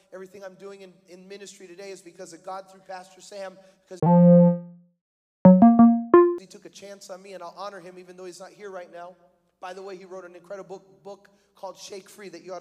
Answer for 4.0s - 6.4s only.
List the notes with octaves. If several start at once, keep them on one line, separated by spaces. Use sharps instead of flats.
D#3
F3
F#3
A#3
A#3
F4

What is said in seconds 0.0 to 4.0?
Everything I'm doing in, in ministry today is because of God through Pastor Sam, because